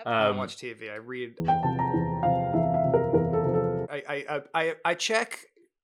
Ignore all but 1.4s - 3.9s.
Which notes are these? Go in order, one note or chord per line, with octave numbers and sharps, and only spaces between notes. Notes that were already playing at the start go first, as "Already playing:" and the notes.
Already playing: E2
G5
C3 F3 A5
A#5
E2
C3 F3 F5
E2 E5
E5
C3 F3
A#4
E2 A#4
A4
C3 F3
A4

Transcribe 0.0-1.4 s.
I Um, watch TV. I read.